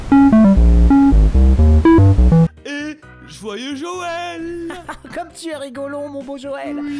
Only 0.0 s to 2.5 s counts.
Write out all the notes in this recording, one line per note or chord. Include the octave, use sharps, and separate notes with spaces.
C#4
A3
G3
A#1
C#4
G#1
C2
D#2
E4
G2
B1
E3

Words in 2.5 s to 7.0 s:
et joyeux Joël Comme tu es rigolo mon beau Joël.